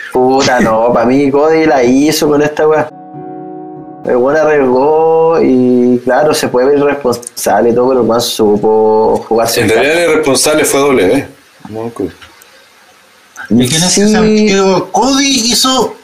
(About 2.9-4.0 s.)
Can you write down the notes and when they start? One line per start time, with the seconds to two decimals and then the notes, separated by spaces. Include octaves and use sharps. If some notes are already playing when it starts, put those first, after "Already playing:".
Already playing: D#3 F#3 C#4 F#4
3.14 D#3 F#3 C#4 F#4
3.76 D#3 F#3 C#4 F#4